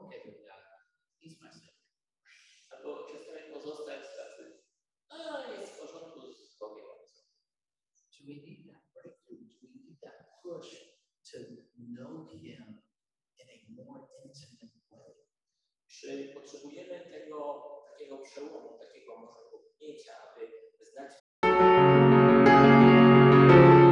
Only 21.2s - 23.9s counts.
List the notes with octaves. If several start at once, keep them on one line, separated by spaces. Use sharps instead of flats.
F#3 A4
F#3
C#3
A#3
C#3
C#3
C#3 G#4
A#3
F#3
C#3
C#3
C#3
F3 A4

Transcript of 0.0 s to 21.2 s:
okay with that. He's my Savior? Albo pozostać tacy, a jest w porządku z Bogiem. Do we need that breakthrough? Do we need that push to know Him in a more intimate way? Czy potrzebujemy tego takiego przełomu, takiego może popchnięcia, aby znać